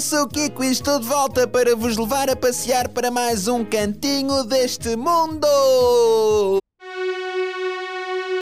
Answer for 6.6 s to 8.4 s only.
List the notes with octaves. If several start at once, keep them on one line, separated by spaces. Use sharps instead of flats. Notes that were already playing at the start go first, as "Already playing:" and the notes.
F#4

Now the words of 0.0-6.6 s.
sou o Kiko e estou de volta para vos levar a passear para mais um cantinho deste mundo!